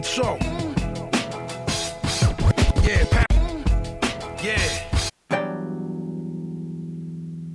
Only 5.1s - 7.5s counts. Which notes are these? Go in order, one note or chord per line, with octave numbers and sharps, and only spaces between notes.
E2 G2 F#3 D5 G5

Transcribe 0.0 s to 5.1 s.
show. Yeah,